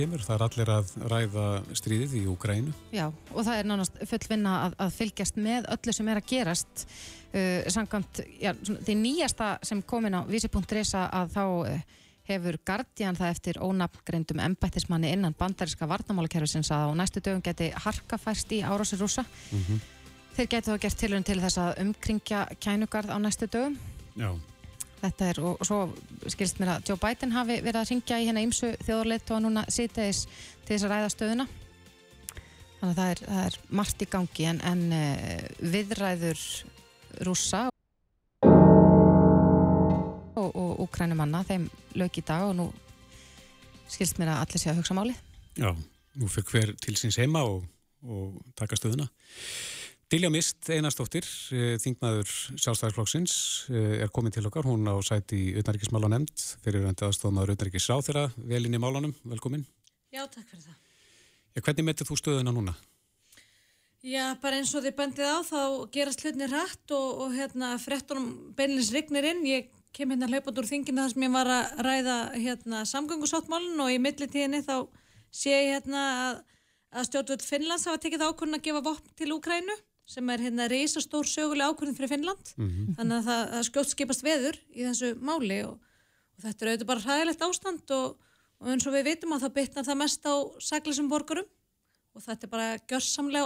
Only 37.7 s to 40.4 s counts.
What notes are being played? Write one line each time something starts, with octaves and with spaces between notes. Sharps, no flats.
F1 C2 D#3 F#3 A3 C4